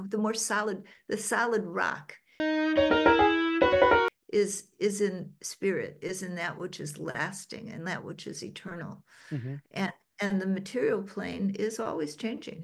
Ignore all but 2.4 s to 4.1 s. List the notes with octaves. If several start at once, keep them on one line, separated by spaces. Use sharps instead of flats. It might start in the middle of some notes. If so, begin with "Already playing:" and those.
Already playing: D#4
D#4 C#5
D#4 A#4
E4 A#4
G#4
F#4 B4
C#5
B4
A#4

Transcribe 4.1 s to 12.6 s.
is is in spirit is in that which is lasting and that which is eternal. Mm-hmm. and and the material plane is always changing.